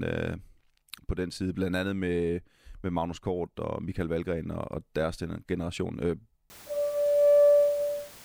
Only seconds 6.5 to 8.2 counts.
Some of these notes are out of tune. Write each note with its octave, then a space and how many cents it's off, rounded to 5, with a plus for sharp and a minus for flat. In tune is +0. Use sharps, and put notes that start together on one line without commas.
D5 -20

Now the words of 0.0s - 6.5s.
Øh, på den side, blandt andet med, med Magnus Kort og Michael Valgren og, og deres generation, øh,